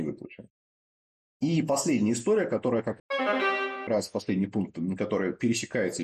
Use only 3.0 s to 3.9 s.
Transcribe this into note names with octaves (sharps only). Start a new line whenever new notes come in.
C#5
C4
G#3
C4
G4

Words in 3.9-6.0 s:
раз последний пункт, которая пересекается